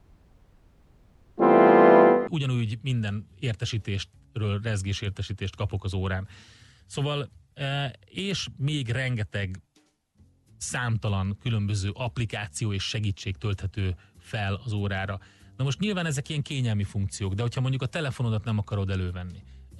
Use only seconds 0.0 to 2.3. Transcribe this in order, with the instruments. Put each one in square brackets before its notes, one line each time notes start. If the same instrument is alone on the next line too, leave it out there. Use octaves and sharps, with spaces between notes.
[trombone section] E3 G3 A3 B3 C4 F4